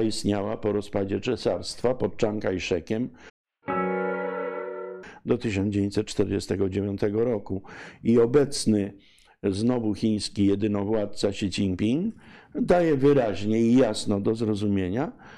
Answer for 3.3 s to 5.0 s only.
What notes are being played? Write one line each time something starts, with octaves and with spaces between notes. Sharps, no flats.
F#3 C#4 A#4 B4 D5 E6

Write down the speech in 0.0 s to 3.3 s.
istniała po rozpadzie cesarstwa pod Chiang Kai-shekiem